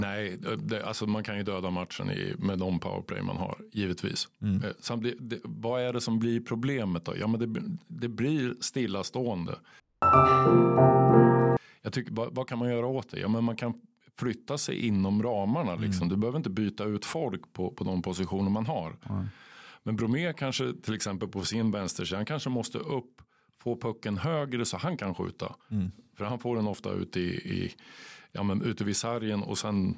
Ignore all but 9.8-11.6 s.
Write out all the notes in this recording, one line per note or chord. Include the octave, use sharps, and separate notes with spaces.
E6
C3 D6
F3 A#3
C3
F3 A#3